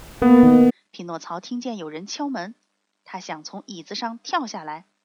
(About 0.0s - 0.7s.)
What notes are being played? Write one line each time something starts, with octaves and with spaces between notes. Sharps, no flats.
A#3 B3
D#3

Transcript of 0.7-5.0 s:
匹诺曹听见有人敲门，他想从椅子上跳下来，